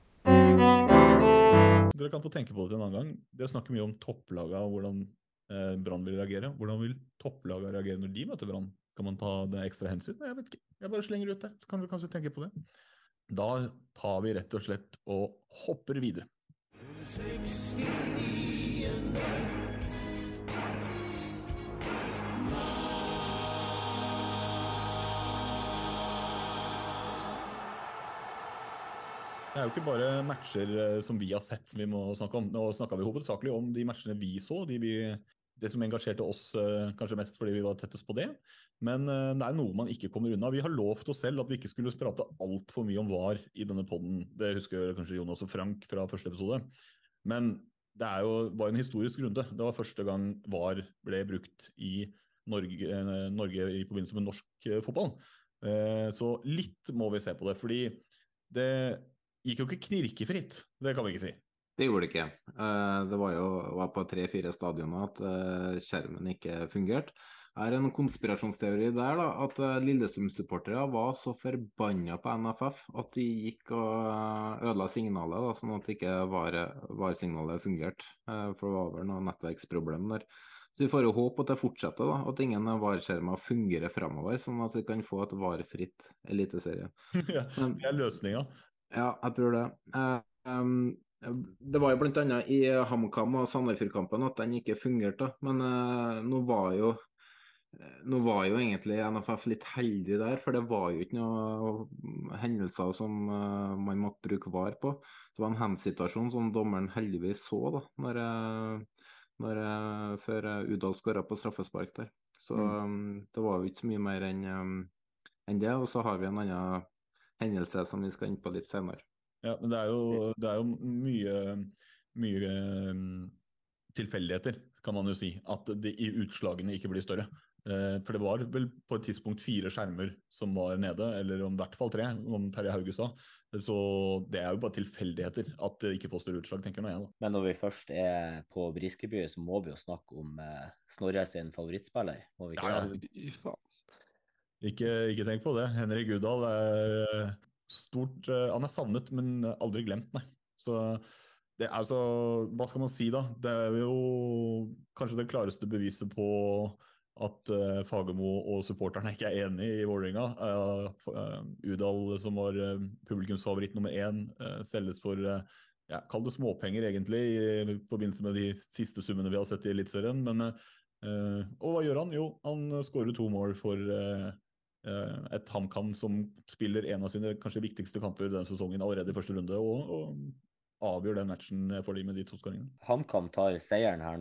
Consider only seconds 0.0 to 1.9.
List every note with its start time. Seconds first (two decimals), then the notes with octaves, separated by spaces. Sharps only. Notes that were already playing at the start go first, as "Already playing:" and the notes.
0.26 F#2 F#3 C4
0.57 B3
0.88 D2 C3 E3 G3
1.19 A3
1.50 G2 E3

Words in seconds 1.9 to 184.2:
Dere kan få tenke på det til en annen gang. Dere snakker mye om topplaga og hvordan uh, Brann vil reagere. Hvordan vil topplagene reagere når de møter Brann? Kan man ta det ekstra hensyn? Jeg vet ikke. Jeg bare slenger ut det, så kan du kanskje tenke på det. Da tar vi rett og slett og hopper videre. 69. Det er jo ikke bare matcher eh, som vi har sett som vi må snakke om. Nå snakka vi hovedsakelig om de matchene vi så, de vi det som engasjerte oss eh, kanskje mest fordi vi var tettest på det. Men eh, det er noe man ikke kommer unna. Vi har lovt oss selv at vi ikke skulle prate altfor mye om VAR i denne poden. Det husker kanskje Jonas og Frank fra første episode. Men det jo, var en historisk runde. Det var første gang VAR ble brukt i Norge, eh, Norge i forbindelse med norsk fotball. Så litt må vi se på det. Fordi det gikk jo ikke knirkefritt, det kan vi ikke si. Det gjorde det ikke. Eh, det var jo var på tre-fire stadioner at eh, skjermen ikke fungerte. Det er en konspirasjonsteori der da, at eh, Lillestrøm-supportere var så forbanna på NFF at de gikk og ødela signalet, da, sånn at ikke VAR-signalet var fungerte. For det var vel noe nettverksproblem der. Så vi får jo håpe at det fortsetter, da, at ingen VAR-skjermer fungerer fremover, sånn at vi kan få et VAR-fritt eliteserie. ja, det er løsninga. Ja, jeg tror det. Um, det var jo bl.a. i HamKam og Sandefjord-kampen at den ikke fungerte. Men eh, nå var jo nå var jo egentlig NFF litt heldig der, for det var jo ikke noen hendelser som eh, man måtte bruke VAR på. Det var en handsituasjon som dommeren heldigvis så da, når, når, før Udal skåra på straffespark der. Så mm. det var jo ikke så mye mer enn en det. Og så har vi en annen hendelse som vi skal inn på litt senere. Ja, men det er jo, det er jo mye, mye um, tilfeldigheter, kan man jo si. At de, utslagene ikke blir større. Eh, for det var vel på et tidspunkt fire skjermer som var nede, eller om i hvert fall tre, om Terje Hauge sa. Så det er jo bare tilfeldigheter at det ikke får større utslag, tenker jeg. da. Men når vi først er på Briskeby, så må vi jo snakke om eh, Snorre sin favorittspiller, må vi ikke ja, ja. Ikke, ikke, tenk på det. Henrik Udal er stort uh, Han er savnet, men aldri glemt, nei. Så det er altså Hva skal man si, da? Det er jo kanskje det klareste beviset på at uh, Fagermo og supporterne ikke er enig i Vålerenga. Uh, uh, Udal, som var uh, publikumsfavoritt nummer én, selges for ja, Kall det småpenger, egentlig, i forbindelse med de siste summene vi har sett i Eliteserien. Men Og hva gjør han? Jo, han skårer to mål for Eh, et HamKam som spiller en av sine kanskje viktigste kamper denne sesongen allerede i første runde, og, og avgjør den matchen for dem med de to skåringene. HamKam tar seieren her